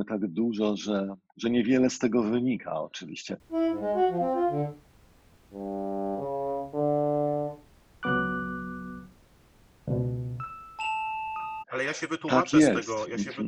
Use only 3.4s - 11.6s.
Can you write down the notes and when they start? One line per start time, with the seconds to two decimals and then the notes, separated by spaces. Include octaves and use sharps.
3.52 E4
3.68 G#2
3.80 G#3
3.95 F#4
4.09 F3
4.21 C4
4.34 F4
4.49 D3
5.53 G2
6.18 C#3
6.74 D3
8.03 C#2 F#3 B3 D6 F#6
9.87 C#2 B2
10.40 E6
10.79 A5 E7 F7
11.36 D#6